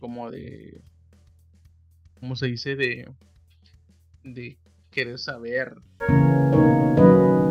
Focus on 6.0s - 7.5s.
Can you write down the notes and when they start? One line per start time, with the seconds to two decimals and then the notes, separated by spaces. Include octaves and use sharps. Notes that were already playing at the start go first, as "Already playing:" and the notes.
Already playing: A#4 C#5
6.09 C#3 E3 A#3 C#4
6.52 B2 A#3 D#4 A#4 C#5
6.97 D#3 F#3 C#4 B4 D#5